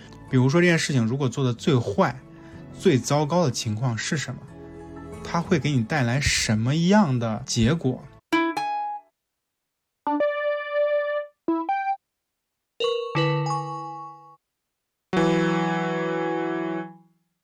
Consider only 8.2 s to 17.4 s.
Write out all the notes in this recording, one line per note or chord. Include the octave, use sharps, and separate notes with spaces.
E4
G#5
D4
D5
E4
G5
A#4 B4 C#6
D3 E4 B4
G#5 C#6
E3 F#3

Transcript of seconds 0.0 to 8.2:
比如说这件事情如果做的最坏、最糟糕的情况是什么，它会给你带来什么样的结果？